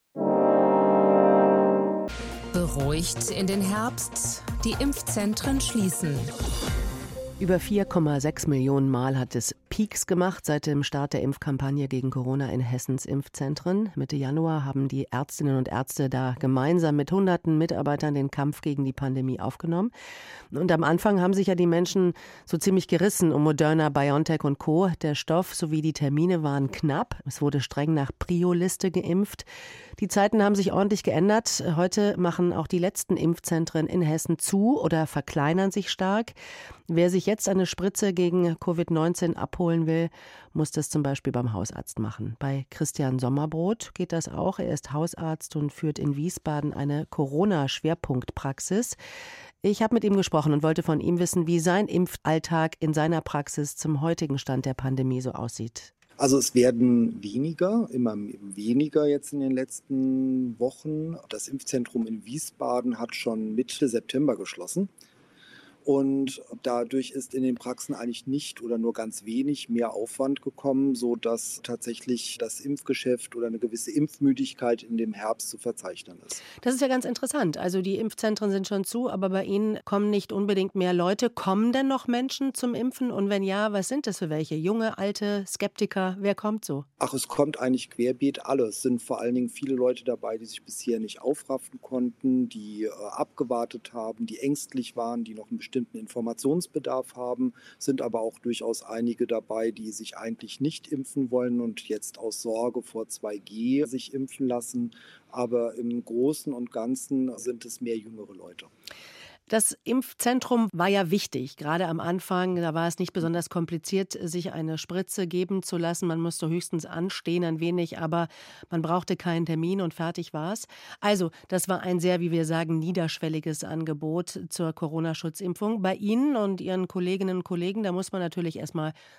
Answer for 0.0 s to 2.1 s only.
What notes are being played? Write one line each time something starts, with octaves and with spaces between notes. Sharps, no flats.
D3 G3 A#3 C4 C#4 D#4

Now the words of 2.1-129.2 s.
Beruhigt in den Herbst. Die Impfzentren schließen. Über 4,6 Millionen Mal hat es Peaks gemacht seit dem Start der Impfkampagne gegen Corona in Hessens Impfzentren. Mitte Januar haben die Ärztinnen und Ärzte da gemeinsam mit hunderten Mitarbeitern den Kampf gegen die Pandemie aufgenommen. Und am Anfang haben sich ja die Menschen so ziemlich gerissen um Moderna, BioNTech und Co. Der Stoff sowie die Termine waren knapp. Es wurde streng nach Prio-Liste geimpft. Die Zeiten haben sich ordentlich geändert. Heute machen auch die letzten Impfzentren in Hessen zu oder verkleinern sich stark. Wer sich jetzt eine Spritze gegen Covid-19 abholen will, muss das zum Beispiel beim Hausarzt machen. Bei Christian Sommerbrot geht das auch. Er ist Hausarzt und führt in Wiesbaden eine Corona-Schwerpunktpraxis. Ich habe mit ihm gesprochen und wollte von ihm wissen, wie sein Impfalltag in seiner Praxis zum heutigen Stand der Pandemie so aussieht. Also es werden weniger, immer weniger jetzt in den letzten Wochen. Das Impfzentrum in Wiesbaden hat schon Mitte September geschlossen. Und dadurch ist in den Praxen eigentlich nicht oder nur ganz wenig mehr Aufwand gekommen, so dass tatsächlich das Impfgeschäft oder eine gewisse Impfmüdigkeit in dem Herbst zu verzeichnen ist. Das ist ja ganz interessant. Also die Impfzentren sind schon zu, aber bei Ihnen kommen nicht unbedingt mehr Leute. Kommen denn noch Menschen zum Impfen? Und wenn ja, was sind das für welche? Junge, alte, Skeptiker? Wer kommt so? Ach, es kommt eigentlich querbeet alles. Es sind vor allen Dingen viele Leute dabei, die sich bisher nicht aufraffen konnten, die äh, abgewartet haben, die ängstlich waren, die noch ein bestimmten Informationsbedarf haben, sind aber auch durchaus einige dabei, die sich eigentlich nicht impfen wollen und jetzt aus Sorge vor 2G sich impfen lassen. Aber im Großen und Ganzen sind es mehr jüngere Leute. Das Impfzentrum war ja wichtig, gerade am Anfang. Da war es nicht besonders kompliziert, sich eine Spritze geben zu lassen. Man musste höchstens anstehen, ein wenig, aber man brauchte keinen Termin und fertig war es. Also, das war ein sehr, wie wir sagen, niederschwelliges Angebot zur Corona-Schutzimpfung. Bei Ihnen und Ihren Kolleginnen und Kollegen, da muss man natürlich erstmal